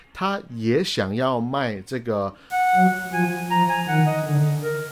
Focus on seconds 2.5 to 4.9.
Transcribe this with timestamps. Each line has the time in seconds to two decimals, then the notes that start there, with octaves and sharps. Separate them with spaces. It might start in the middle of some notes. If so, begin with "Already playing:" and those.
Already playing: F#5
2.75 F#3
3.12 F3 G#5
3.51 F3 A#5
3.70 G#5
3.88 D#3 F#5
4.07 D#5
4.25 D3
4.63 A#4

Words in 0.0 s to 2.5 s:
它也想要卖这个